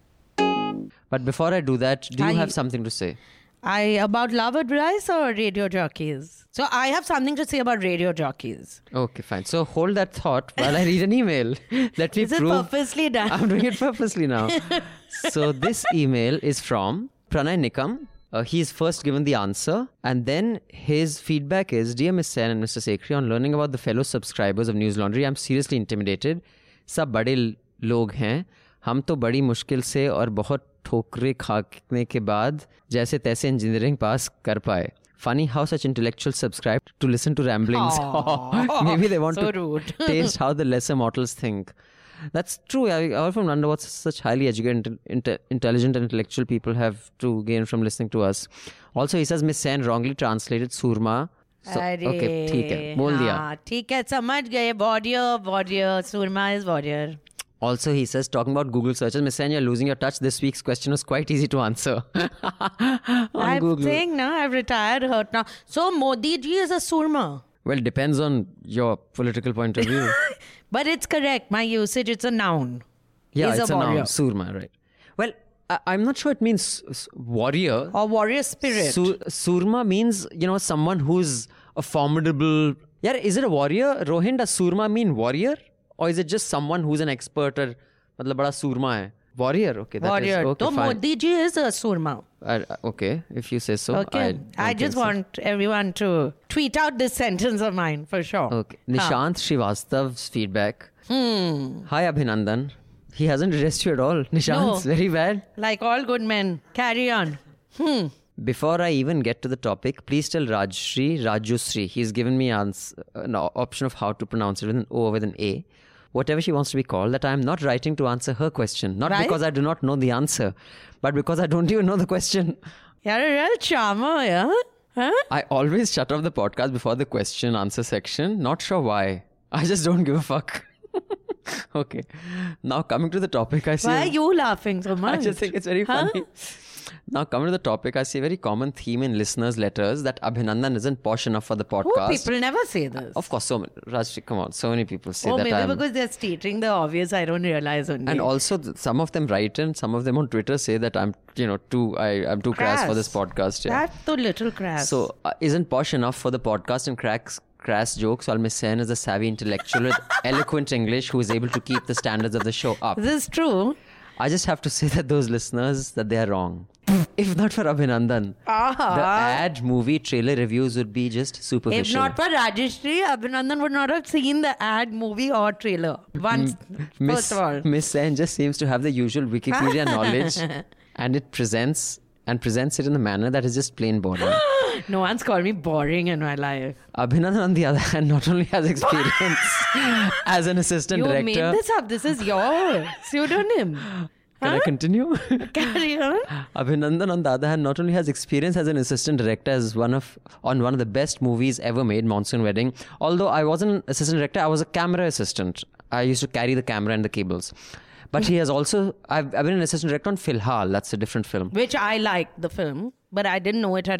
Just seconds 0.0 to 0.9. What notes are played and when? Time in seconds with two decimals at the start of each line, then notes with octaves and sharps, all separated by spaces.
0.38 F#2 G#4
0.55 G#1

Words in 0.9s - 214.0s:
But before I do that, do you I- have something to say? I about lava rice or radio jockeys. So I have something to say about radio jockeys. Okay, fine. So hold that thought while I read an email. Let me is prove. It purposely done? I'm doing it purposely now. so this email is from Pranay Nikam. Uh, he is first given the answer, and then his feedback is Dear Ms. Sen and Mr. Sekhri, on learning about the fellow subscribers of News Laundry, I'm seriously intimidated. Sir, badil log hain. हम to badi मुश्किल se और बहुत ठोकरे खाने के बाद जैसे तैसे engineering pass कर पाए Funny how such intellectuals subscribe to listen to ramblings. Maybe they want So to taste how the lesser mortals think. That's true. I, often wonder what such highly educated, inte- intelligent, and intellectual people have to gain from listening to us. Also, he says Miss Sen wrongly translated Surma. So, okay, ठीक है, बोल दिया. हाँ, ठीक है समझ गए warrior warrior Surma is warrior Also, he says, talking about Google searches, Miss Sen, you're losing your touch. This week's question was quite easy to answer. I'm Google. saying now I've retired hurt now so Modi ji is a surma Well, depends on your political point of view. but it's correct my usage it's a noun yeah, it's a a, noun. Surma, right. Well, I, I'm not sure it means warrior. or warrior spirit Sur- Surma means, you know, someone who's a formidable. Yeah, is it a warrior? Rohin, does Surma mean warrior? Or is it just someone who's an expert or मतलब बड़ा सूरमा है warrior okay that is- warrior okay so fine Modi ji is a surma I- okay if you say so Okay. I, I, don't just think so. want everyone to tweet out this sentence of mine for sure. Okay. Nishant Srivastav's feedback. Hi, Abhinandan. He hasn't addressed you at all. Nishant's No. very bad. Like all good men. Carry on. Before I even get to the topic, please tell Rajshri, Rajusri. He's given me ans- an o- option of how to pronounce it with an O or with an A. Whatever she wants to be called, that I am not writing to answer her question. Not Right. because I do not know the answer, but because I don't even know the question. You're a real charmer, yeah? Huh? I always shut off the podcast before the question answer section. Not sure why. I just don't give a fuck. okay. Now coming to the topic, I see. Why are you laughing so much? I just think it's very Huh? funny. Now coming to the topic, I see a very common theme in listeners' letters that Abhinandan isn't posh enough for the Oh, podcast. people never say this. Of course, so many. Rajshri, come on, so many people say that. oh, that maybe I'm. because they're stating the obvious, I don't realize only. and also, some of them write in, some of them on Twitter say that I'm, you know, too, I, I'm too crass, for this podcast. Yeah. That's so little crass. So, uh, isn't posh enough for the podcast and cracks crass jokes? While Miss Sen is a savvy intellectual with eloquent English who is able to keep the standards of the show up. This is true? I just have to say that those listeners that they are wrong. If not for Abhinandan, Ah. the ad movie trailer reviews would be just superficial. If not for Rajeshri, Abhinandan would not have seen the ad, movie, or trailer once. Miss, First of all, Miss Sen just seems to have the usual Wikipedia knowledge and it presents and presents it in a manner that is just plain boring. no one's called me boring in my life. Abhinandan, on the other hand, not only has experience as an assistant You director. You made this up. This is your pseudonym. Can I continue? Carry on. Abhinandan, on the other hand, not only has experience as an assistant director as one of on one of the best movies ever made, Monsoon Wedding. Although I wasn't an assistant director, I was a camera assistant. I used to carry the camera and the cables. But he has also I've, I've been an assistant director on Filhal. That's a different film Which I liked the film, but I didn't know it had